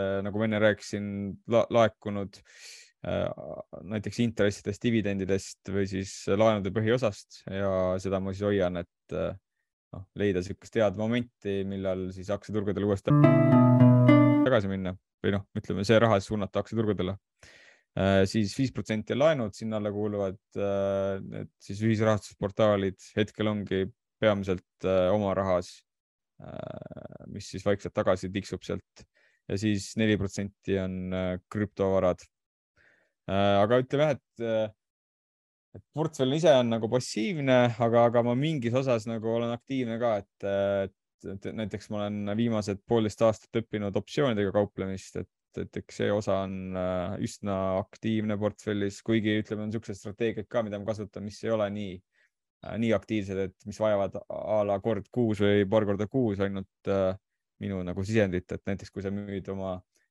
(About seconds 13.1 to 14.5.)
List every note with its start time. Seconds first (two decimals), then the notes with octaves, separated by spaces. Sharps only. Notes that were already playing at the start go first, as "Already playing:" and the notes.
Already playing: D3
13.23 B2 E4
13.52 B2
13.80 B2
14.08 D4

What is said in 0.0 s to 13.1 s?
nagu ma enne rääkisin la, laekunud näiteks intressidest, dividendidest või siis laenude põhiosast. Ja seda ma siis hoian, et noh, leida niisugust head momenti, millal siis aktsiaturgudele uuesti